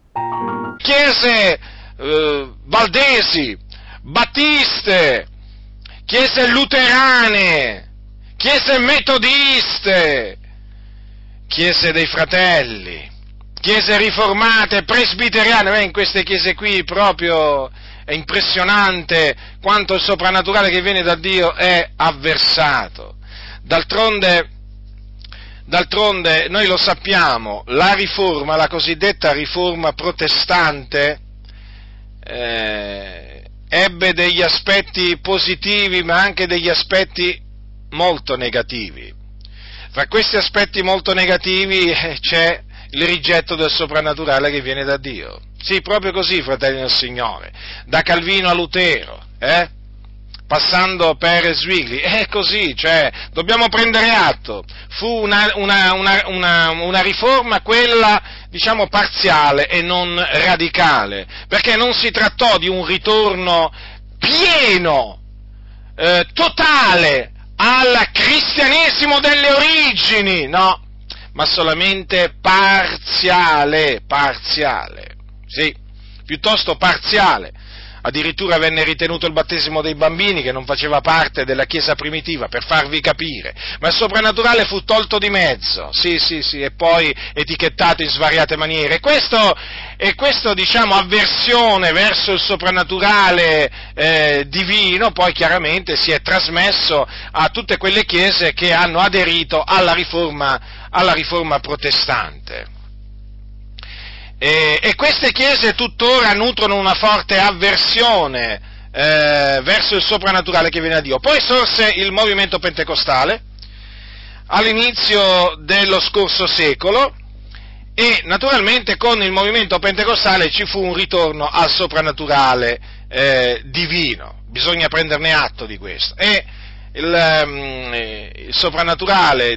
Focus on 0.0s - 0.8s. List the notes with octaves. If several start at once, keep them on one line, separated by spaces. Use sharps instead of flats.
A#2 G5 A#5
A#5 C#6
G3 A#3
C#6 F6
F6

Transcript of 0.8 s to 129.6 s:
chiese eh, valdesi, battiste, chiese luterane, chiese metodiste, chiese dei fratelli, chiese riformate, presbiteriane, Beh, in queste chiese qui proprio è impressionante quanto il soprannaturale che viene da Dio è avversato. D'altronde, d'altronde noi lo sappiamo, la riforma, la cosiddetta riforma protestante, eh, ebbe degli aspetti positivi ma anche degli aspetti molto negativi. Fra questi aspetti molto negativi eh, c'è il rigetto del soprannaturale che viene da Dio. Sì, proprio così, fratelli del Signore, da Calvino a Lutero, eh? Passando per Swigli, è così, cioè, dobbiamo prendere atto, fu una, una, una, una, riforma quella, diciamo, parziale e non radicale, perché non si trattò di un ritorno pieno, eh, totale al cristianesimo delle origini, no, ma solamente parziale, parziale, sì, piuttosto parziale addirittura venne ritenuto il battesimo dei bambini che non faceva parte della Chiesa primitiva, per farvi capire, ma il soprannaturale fu tolto di mezzo, sì, sì, sì, e poi etichettato in svariate maniere. E questo, e questo diciamo, avversione verso il soprannaturale eh, divino poi chiaramente si è trasmesso a tutte quelle chiese che hanno aderito alla riforma, alla riforma protestante. E, e queste chiese tuttora nutrono una forte avversione eh, verso il soprannaturale che viene da Dio. Poi sorse il movimento pentecostale all'inizio dello scorso secolo e naturalmente con il movimento pentecostale ci fu un ritorno al soprannaturale eh, divino, bisogna prenderne atto di questo. E il, um, il, soprannaturale